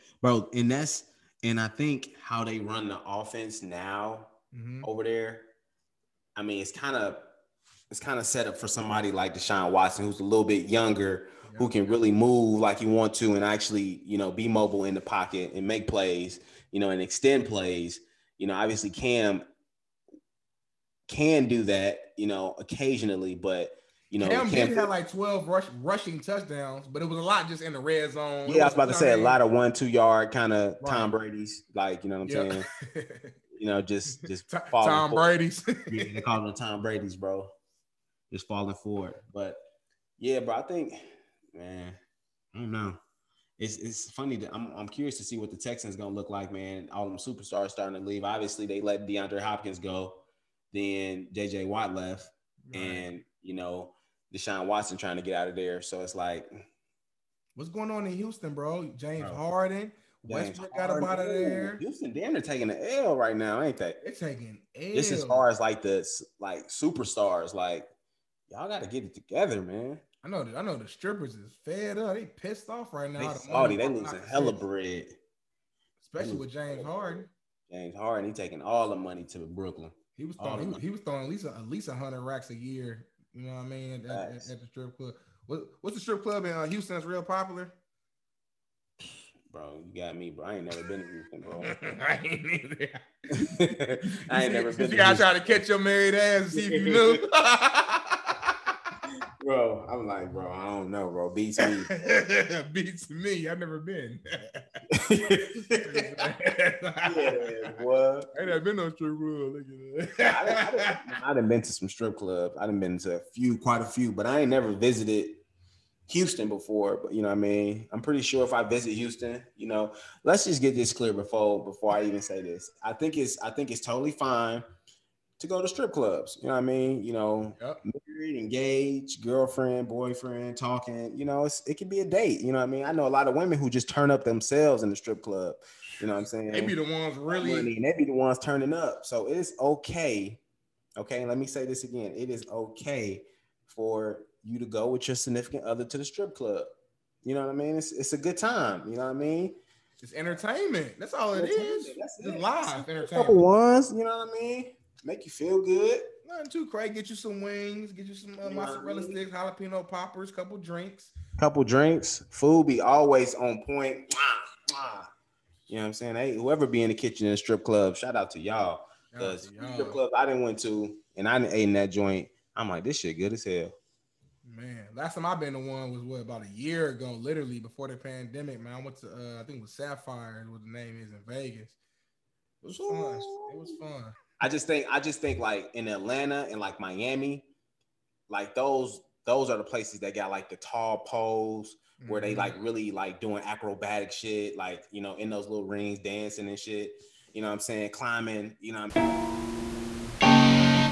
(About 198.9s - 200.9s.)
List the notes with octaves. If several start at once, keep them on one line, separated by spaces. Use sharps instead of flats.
A#2 E4
F#2 C#3 A#3 D#4 C#5 G5 A5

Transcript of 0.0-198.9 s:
bro, and that's and I think how they run the offense now mm-hmm. over there I mean, it's kind of it's kind of set up for somebody like Deshaun Watson, who's a little bit younger, yeah. who can really move like you want to, and actually, you know, be mobile in the pocket and make plays, you know, and extend plays. You know, obviously Cam can do that, you know, occasionally, but you know, Cam did have like 12 rush, rushing touchdowns, but it was a lot just in the red zone. Yeah, I was about to say a lot of one, two yard kind of right. Tom Brady's, like, you know what I'm saying? you know, just just Tom. Brady's. yeah, they call them Tom Brady's, bro. Just falling forward. But yeah, bro, I think, man, I don't know. It's it's funny that I'm I'm curious to see what the Texans gonna look like, man. All them superstars starting to leave. Obviously, they let DeAndre Hopkins go. Then JJ Watt left, right. and you know Deshaun Watson trying to get out of there. So it's like, what's going on in Houston, bro? James bro. Harden, Westbrook got up out of there. Houston, damn, they're taking an L right now, ain't they? They're taking L. This as far as like the like superstars, like y'all got to get it together, man. I know, I know the strippers is fed up. They pissed off right now. They salty. They losing hella bread, especially with James Harden. James Harden, he taking all the money to Brooklyn. He was throwing, he was, he was, throwing at least a, at least hundred racks a year. You know what I mean? At, at, at the strip club. What, what's the strip club in uh, Houston that's real popular? Bro, you got me, bro. I ain't never been to Houston, bro. I ain't either. I ain't never been. You gotta try to catch your married ass and see if you knew. bro, I'm like, bro, I don't know, bro. Beats me. Beats me. I've never been. yeah, boy. I ain't never been no strip club. Look at that. I, I, I done been to some strip clubs. I done been to a few, quite a few, but I ain't never visited Houston before, but you know what I mean. I'm pretty sure if I visit Houston, you know, let's just get this clear before before I even say this. I think it's I think it's totally fine to go to strip clubs. You know what I mean? You know, yep. married, engaged, girlfriend, boyfriend, talking. You know, it's, it can be a date. You know what I mean? I know a lot of women who just turn up themselves in the strip club. You know what I'm saying? They be the ones really. They be the ones turning up. So it's okay. Okay, let me say this again. It is okay for you to go with your significant other to the strip club. You know what I mean? It's it's a good time. You know what I mean? It's entertainment. That's all it is. That's it's it. live entertainment. Couple ones. You know what I mean? Make you feel good. Nothing too crazy. Get you some wings. Get you some uh, mozzarella sticks, jalapeno poppers, couple drinks. Couple drinks. Food be always on point. You know what I'm saying? Hey, whoever be in the kitchen in a strip club, shout out to y'all. Because strip club I didn't went to and I didn't ate in that joint. I'm like, this shit good as hell. Man, last time I've been to one was what about a year ago, literally before the pandemic. Man, I went to uh, I think it was Sapphire, what the name is in Vegas. It was fun. It was fun. I just think I just think like in Atlanta and like Miami, like those those are the places that got like the tall poles where mm-hmm. they like really like doing acrobatic shit, like you know, in those little rings, dancing and shit. You know what I'm saying? Climbing, you know what